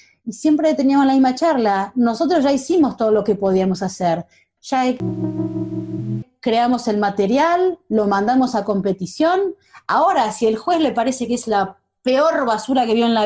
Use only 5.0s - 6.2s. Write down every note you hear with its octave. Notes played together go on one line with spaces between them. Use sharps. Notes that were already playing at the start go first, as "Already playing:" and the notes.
Already playing: A#2 F#3 E4 F#4
D#4
D#4
E4
B2 G#3